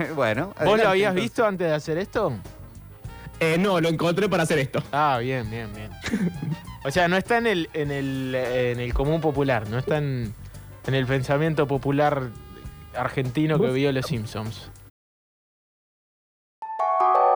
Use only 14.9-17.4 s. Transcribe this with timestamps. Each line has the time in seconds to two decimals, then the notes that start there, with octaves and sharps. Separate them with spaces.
16.62 A5
16.79 E5 F#5 G#5 C#6
17.00 F#4 F#5 G#5 B5 D6 D#6
17.15 B4 C#5 D#5 G5 A5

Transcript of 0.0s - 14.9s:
bueno. ¿Vos lo habías entonces. visto antes de hacer esto? Eh, no, lo encontré para hacer esto. Ah, bien, bien, bien. O sea, no está en el, en el, en el común popular, no está en, en el pensamiento popular argentino que ¿Vos- vio Los Simpsons.